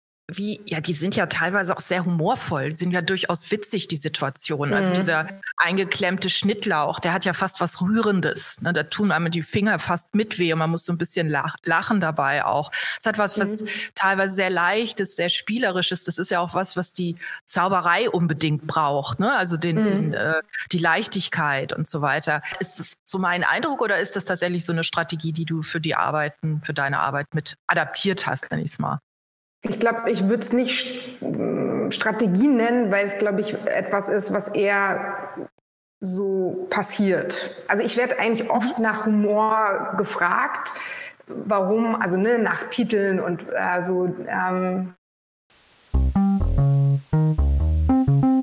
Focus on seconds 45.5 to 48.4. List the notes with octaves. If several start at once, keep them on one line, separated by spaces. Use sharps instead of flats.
C2
G3
E1
C#3
D#3
C#2
D#2
C4
C#3
C4